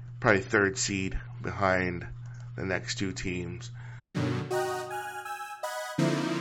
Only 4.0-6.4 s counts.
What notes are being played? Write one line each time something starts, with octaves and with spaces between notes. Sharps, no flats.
G2 B2 D3 D#3 F#3
F#4 D#5 G5 A#5 F#6
G#5 F6 F#6
G#5 E6 G6
D#5 F#5 B5 F#6 G#6
D3 F3 A#3 C4 D#4 E4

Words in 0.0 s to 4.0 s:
probably third seed behind the next two teams.